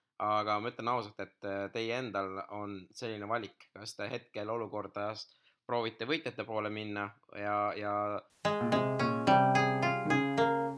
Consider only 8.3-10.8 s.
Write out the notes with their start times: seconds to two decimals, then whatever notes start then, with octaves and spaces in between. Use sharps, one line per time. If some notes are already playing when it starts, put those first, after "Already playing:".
8.45 G#3
8.61 A#2
8.72 C3 G#3
8.99 A#2 C#4
9.27 C3 G3
9.55 G#4
9.82 F4
10.05 D#3
10.10 C#3 G#4
10.38 A#3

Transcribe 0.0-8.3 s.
aga ma ütlen ausalt, et teie endal on selline valik, kas te hetkel olukordas proovite võitjate poole minna ja, ja